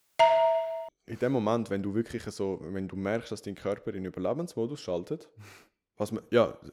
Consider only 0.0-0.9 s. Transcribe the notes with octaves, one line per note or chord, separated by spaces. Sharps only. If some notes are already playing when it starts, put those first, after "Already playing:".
E5 A#5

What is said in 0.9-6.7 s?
in dem Moment, wenn du wirklich so, wenn du merkst, dass dein Körper in Überlebensmodus schaltet, was man, ja,